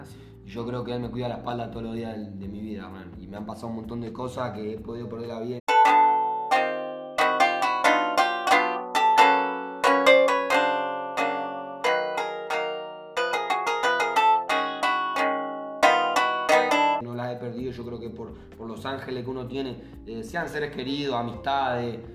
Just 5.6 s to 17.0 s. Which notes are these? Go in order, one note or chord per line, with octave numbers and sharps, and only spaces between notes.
A4 B4
D3 F#3 B3 D4 G4 A4
D#3 G3 C4 F4 G4
D#3 G3 C4 E4 F#4
F4 G4
E4 F#4
F#3 B3 D4 D#4 F4
F4 G4
F#4
F#3 B3 D4 F4 G4
G4 A4
F#3 A#3 C#4 A4 B4
F#3 A#3 C#4 B4 C#5
C5 D5
B4 C#5
C#3 F#3 D4 C5
C#3 F#3 A#3 D4
D#3 F#3 A#3 B4
G#4 A#4
D#3 F#3 A#3 A#4
C3 F3 B4
G#4 A#4
F#4 G#4
G#4 A#4
C3 F3 B4
G#4 A#4
G4 A4
D#3 G#3 C#4 F#4 G#4
E4 F#4
D#3 G#3 C#4
D#3 G3 B3 D#4 F4
E4 F#4
D#3 G3 B3 D#4
D4 E4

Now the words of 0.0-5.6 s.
Ah, yo creo que él me cuida la espalda todos los días de, mi vida, man. Y me han pasado un montón de cosas que he podido perder la vida y